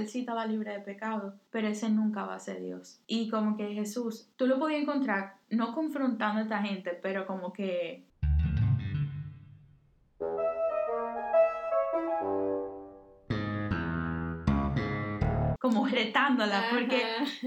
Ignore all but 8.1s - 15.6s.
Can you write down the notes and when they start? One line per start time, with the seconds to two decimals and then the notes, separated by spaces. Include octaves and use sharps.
8.22 D2
8.43 E2 D3 F3 A3
8.60 G#2 C3 D#3
8.78 G2
8.94 D3
10.20 E2
10.37 E5
10.70 D#5
10.87 A#3
11.16 G#5
11.33 E5
11.72 C#5
11.93 E4
12.08 G#5
12.21 G2
13.30 G#2
13.71 E2
14.47 C#2
14.76 G#2
15.21 D1